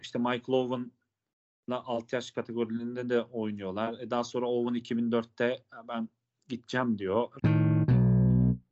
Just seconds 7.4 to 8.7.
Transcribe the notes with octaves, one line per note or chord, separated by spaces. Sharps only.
A2 D#3
B1 B2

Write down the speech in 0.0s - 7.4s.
İşte Mike Owen'la alt yaş kategorilerinde de oynuyorlar. E daha sonra Owen 2004'te ben gideceğim diyor.